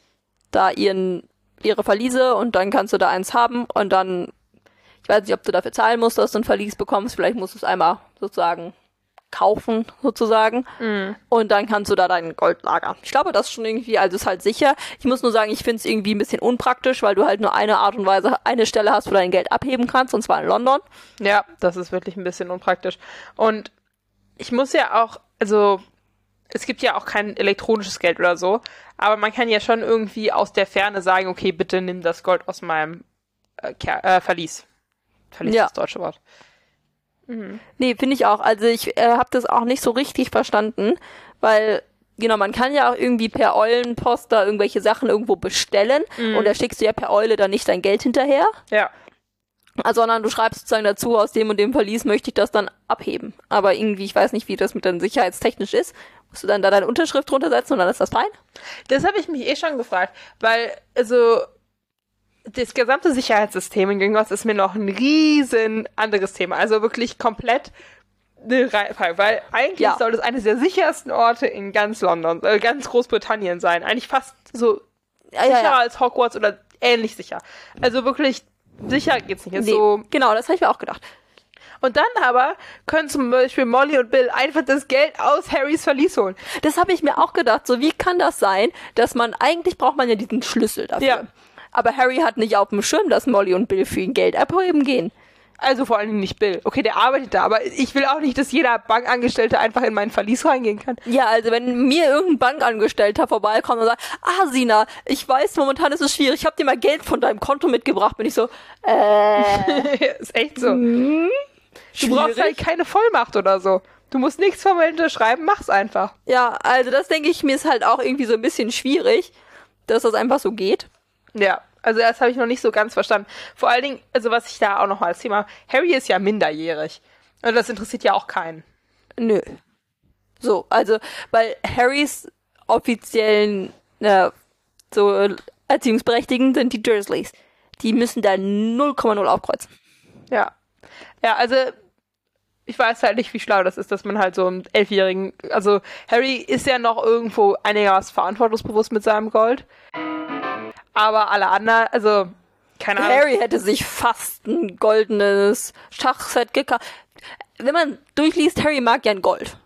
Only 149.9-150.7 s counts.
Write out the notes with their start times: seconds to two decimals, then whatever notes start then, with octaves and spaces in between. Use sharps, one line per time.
149.94 D#4 E4 B4 E5 F5 B5
150.28 B3 C#4 E4 A4
150.42 F#4 G4 C5 D5 E5 G5
150.55 A2